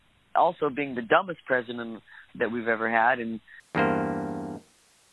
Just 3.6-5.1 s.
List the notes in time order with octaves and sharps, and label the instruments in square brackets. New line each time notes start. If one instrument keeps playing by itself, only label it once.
[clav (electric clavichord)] E2 G2 A#3 C5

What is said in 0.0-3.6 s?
also being the dumbest president that we've ever had, and